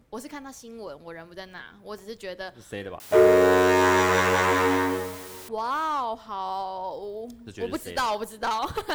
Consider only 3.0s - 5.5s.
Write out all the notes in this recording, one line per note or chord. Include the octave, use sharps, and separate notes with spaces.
F#2 F#4 A4 D#5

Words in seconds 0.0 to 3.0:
我是看到新闻，我人不在那，我只是觉得谁的吧？